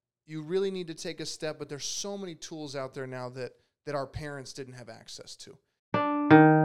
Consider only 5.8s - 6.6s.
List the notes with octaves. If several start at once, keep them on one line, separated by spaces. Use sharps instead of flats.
D4
D#3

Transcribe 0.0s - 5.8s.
you really need to take a step, but there's so many tools out there now that that our parents didn't have access to.